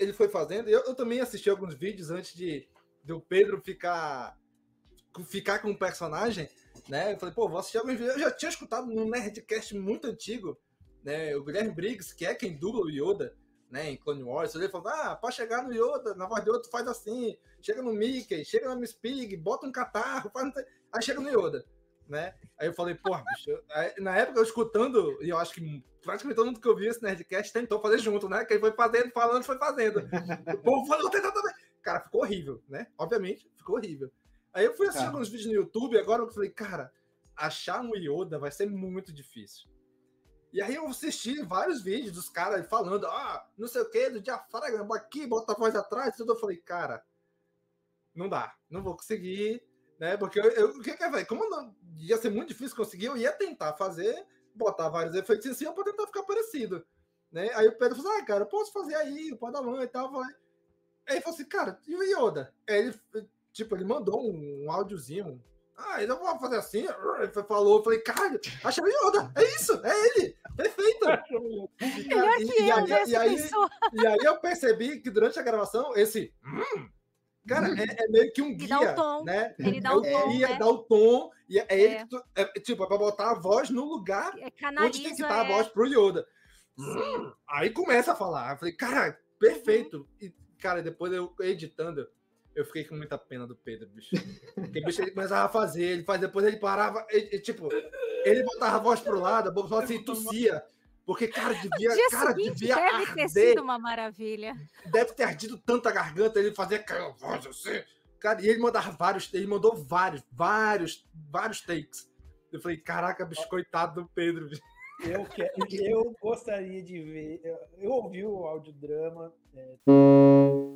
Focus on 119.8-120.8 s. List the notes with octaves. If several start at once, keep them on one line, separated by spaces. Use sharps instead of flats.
C#3